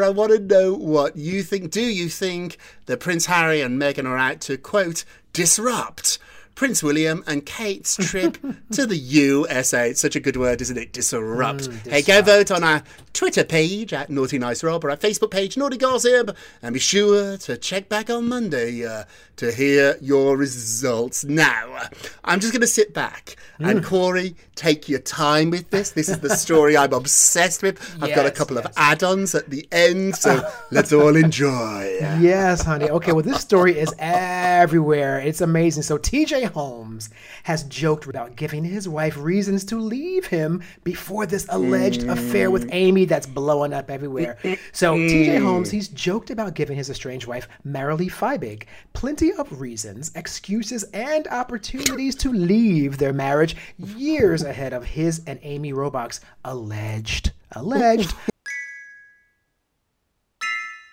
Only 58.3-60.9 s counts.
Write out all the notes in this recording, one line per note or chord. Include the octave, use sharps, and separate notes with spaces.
G#6 B6 C#7
E6 A6 B6 C7 D#7 F7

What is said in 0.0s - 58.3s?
I want to know what you think. Do you think that Prince Harry and Meghan are out to, quote, disrupt Prince William and Kate's trip to the USA? It's such a good word, isn't it? Disrupt. hey, go vote on our Twitter page at Naughty Nice Rob or our Facebook page, Naughty Gossip. And be sure to check back on Monday uh, to hear your results. Now, I'm just going to sit back and Corey, take your time with this. This is the story I'm obsessed with. I've got a Yes, couple of add-ons at the end, so let's all enjoy. Yes, honey. Okay, well, this story is everywhere. It's amazing. So, TJ Holmes has joked about giving his wife reasons to leave him before this alleged mm. affair with Amy that's blowing up everywhere. So, TJ mm. Holmes, he's joked about giving his estranged wife, Marilee Fiebig, plenty of reasons, excuses, and opportunities to leave their marriage years ahead of his and Amy Robach's alleged alleged